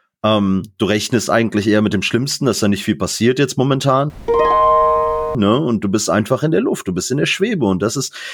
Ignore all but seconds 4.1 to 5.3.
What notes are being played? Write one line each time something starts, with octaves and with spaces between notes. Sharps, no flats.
A#4
C6
D#5
G#5
F#5